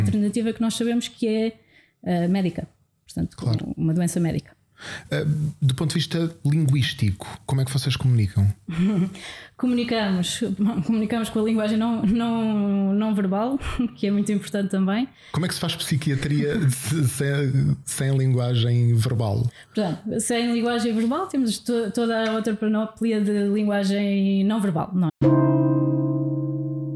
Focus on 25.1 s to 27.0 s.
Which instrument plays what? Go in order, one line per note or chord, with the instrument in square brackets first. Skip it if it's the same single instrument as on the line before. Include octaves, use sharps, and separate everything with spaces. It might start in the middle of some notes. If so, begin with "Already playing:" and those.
[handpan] C#3 D#4 E4 C5